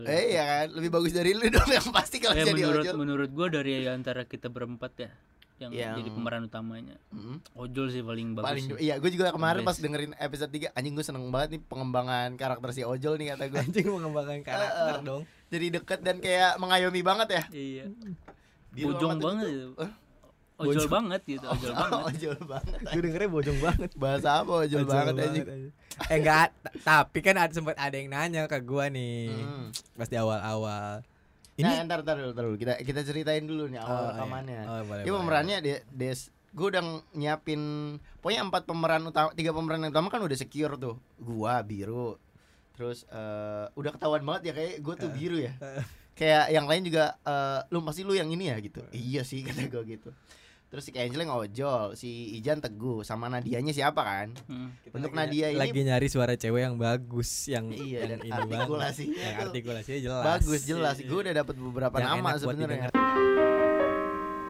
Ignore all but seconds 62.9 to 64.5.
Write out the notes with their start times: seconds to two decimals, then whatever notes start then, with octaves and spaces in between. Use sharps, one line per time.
62.94 C4
63.16 G4
63.37 D#4
63.58 D#4
63.80 C#5